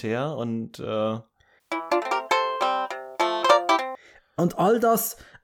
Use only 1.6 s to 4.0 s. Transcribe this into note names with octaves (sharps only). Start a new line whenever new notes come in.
E3 E4
D4 F4
A3 C4
G4 A#4
C3 A4 C5
G3 C4
C3
F3 A3
C5
F3 A#4 D5
E4 G4
C4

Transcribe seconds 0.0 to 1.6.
her und äh,